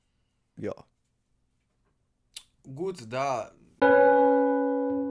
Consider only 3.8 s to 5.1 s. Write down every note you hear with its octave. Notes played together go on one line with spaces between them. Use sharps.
C#4 B4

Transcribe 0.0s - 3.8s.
Ja. Gut, da